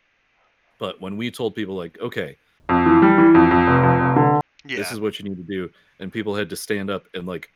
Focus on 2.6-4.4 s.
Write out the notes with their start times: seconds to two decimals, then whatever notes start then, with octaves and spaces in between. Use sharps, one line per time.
2.69 F2
2.86 E3
3.02 G3
3.18 E3
3.35 F2
3.51 F2
3.67 F1
3.83 F2
4.00 F1
4.16 D3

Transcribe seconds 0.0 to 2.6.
but when we told people like okay